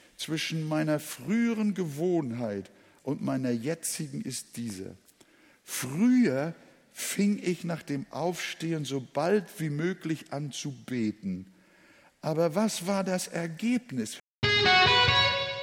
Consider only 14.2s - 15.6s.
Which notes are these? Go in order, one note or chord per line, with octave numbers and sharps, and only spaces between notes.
G#4
F#4
B4
C#5